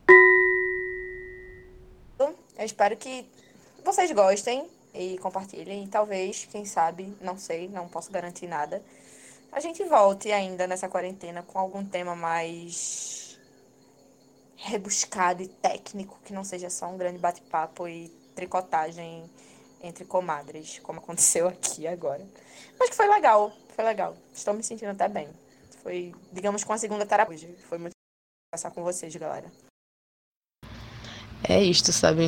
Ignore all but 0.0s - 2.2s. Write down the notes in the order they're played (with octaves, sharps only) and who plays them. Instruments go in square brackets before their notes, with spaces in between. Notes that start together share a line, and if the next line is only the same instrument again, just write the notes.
[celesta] F#4 [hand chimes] A#6 B6